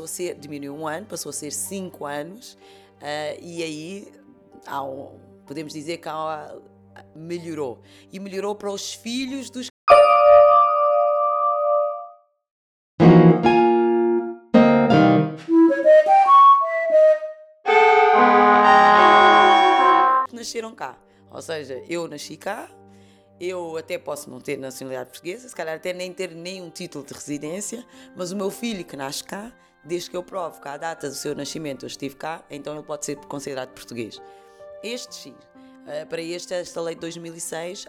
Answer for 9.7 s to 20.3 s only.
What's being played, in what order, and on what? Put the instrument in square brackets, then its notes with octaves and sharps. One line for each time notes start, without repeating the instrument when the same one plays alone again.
[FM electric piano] D5 F5 D6 D#6
[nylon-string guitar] E3 F3 A#3 D#4 F#4
A#3 F4 G#5
D2 A#3 C4 D#5
C3 D#3 E3 G3 A#3 F5
[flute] E4
C#5
D#5
G5
C#6
E5
D#5
[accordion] G#4 F#5 G5 [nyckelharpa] A4
[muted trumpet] G#3 [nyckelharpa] B3
[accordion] F2 [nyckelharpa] G5 A#5
[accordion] E4 F#4 [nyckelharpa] C#5 G5
[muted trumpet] C4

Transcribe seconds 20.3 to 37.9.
que nasceram cá. Ou seja, eu nasci cá, eu até posso não ter nacionalidade portuguesa, se calhar até nem ter nenhum título de residência, mas o meu filho que nasce cá, desde que eu provo que à data do seu nascimento eu estive cá, então ele pode ser considerado português. Este sim, eh, para este, esta lei de 2006,